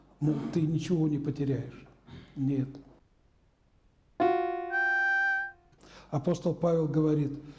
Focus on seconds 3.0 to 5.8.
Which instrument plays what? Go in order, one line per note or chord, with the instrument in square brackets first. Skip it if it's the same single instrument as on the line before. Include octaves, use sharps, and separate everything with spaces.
[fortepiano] F4 F#4
[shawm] G5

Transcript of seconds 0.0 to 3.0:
ну, ты ничего не потеряешь. Нет.